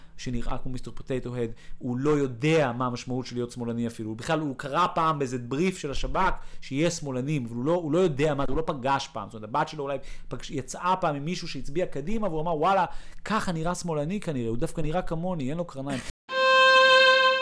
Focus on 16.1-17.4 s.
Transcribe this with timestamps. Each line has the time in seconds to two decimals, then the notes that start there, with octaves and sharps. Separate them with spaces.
16.33 C5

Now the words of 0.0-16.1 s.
שנראה כמו מיסטר פוטטו הד, הוא לא יודע מה המשמעות של להיות שמאלני אפילו, הוא בכלל, הוא קרא פעם באיזה בריף של השב"כ שיהיה שמאלנים, אבל הוא לא, הוא לא יודע מה הוא לא פגש פעם, זאת אומרת, הבת שלו אולי פגש, יצאה פעם עם מישהו שהצביע קדימה, והוא אמר, וואלה, ככה נראה שמאלני כנראה, הוא דווקא נראה כמוני, אין לו קרניים.